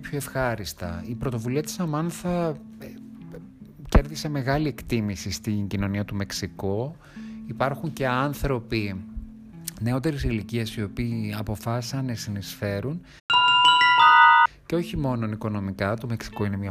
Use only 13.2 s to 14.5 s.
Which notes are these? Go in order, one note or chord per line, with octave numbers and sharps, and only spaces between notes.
B5 F6 F7
F7
B5 F6 F#7
B6
A#5 D#6 F#6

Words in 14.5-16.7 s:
και όχι μόνο οικονομικά, το Μεξικό είναι μια